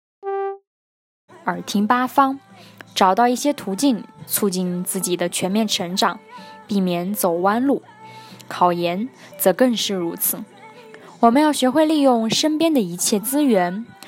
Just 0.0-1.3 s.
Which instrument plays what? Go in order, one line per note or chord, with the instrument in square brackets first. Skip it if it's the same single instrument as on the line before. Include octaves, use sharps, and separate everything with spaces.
[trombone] G4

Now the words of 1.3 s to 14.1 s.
耳听八方，找到一些途径促进自己的全面成长，避免走弯路。考研则更是如此。我们要学会利用身边的一切资源，